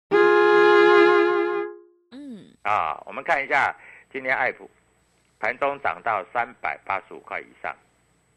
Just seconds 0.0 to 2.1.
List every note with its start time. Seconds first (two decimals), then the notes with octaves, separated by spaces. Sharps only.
0.12 F4 G#4